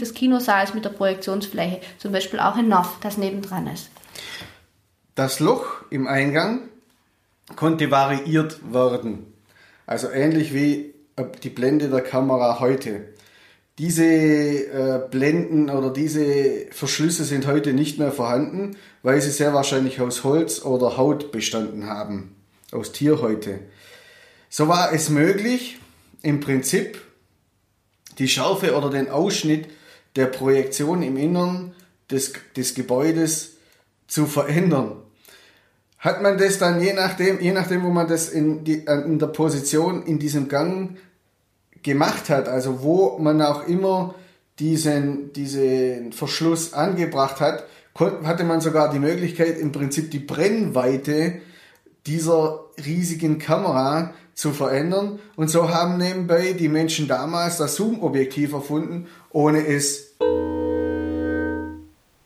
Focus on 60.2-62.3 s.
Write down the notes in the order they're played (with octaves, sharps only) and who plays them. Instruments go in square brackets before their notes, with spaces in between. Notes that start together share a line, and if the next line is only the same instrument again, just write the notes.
[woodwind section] E2 D#4 [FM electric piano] A4 B4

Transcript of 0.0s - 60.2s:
des Kinosaals mit der Projektionsfläche, zum Beispiel auch in Noff, das nebendran ist. Das Loch im Eingang konnte variiert werden. Also ähnlich wie die Blende der Kamera heute. Diese äh, Blenden oder diese Verschlüsse sind heute nicht mehr vorhanden, weil sie sehr wahrscheinlich aus Holz oder Haut bestanden haben, aus Tierhäute. So war es möglich, im Prinzip die Schärfe oder den Ausschnitt der Projektion im Innern des, des Gebäudes zu verändern hat man das dann je nachdem, je nachdem, wo man das in, die, äh, in der Position in diesem Gang gemacht hat, also wo man auch immer diesen, diesen Verschluss angebracht hat, hatte man sogar die Möglichkeit, im Prinzip die Brennweite dieser riesigen Kamera zu verändern. Und so haben nebenbei die Menschen damals das Zoom-Objektiv erfunden, ohne es